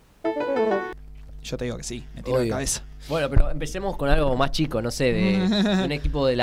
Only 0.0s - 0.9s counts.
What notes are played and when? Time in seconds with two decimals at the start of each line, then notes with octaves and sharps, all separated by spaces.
0.24 E4 A4
0.36 D4
0.40 B4
0.48 C#4
0.56 A3 B3 A4
0.66 A3
0.71 G3 F#4